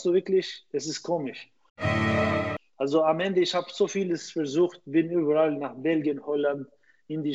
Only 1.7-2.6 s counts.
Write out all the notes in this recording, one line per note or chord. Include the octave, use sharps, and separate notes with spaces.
F#2 A2 D3 D#5 E5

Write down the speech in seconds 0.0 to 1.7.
du wirklich, es ist komisch.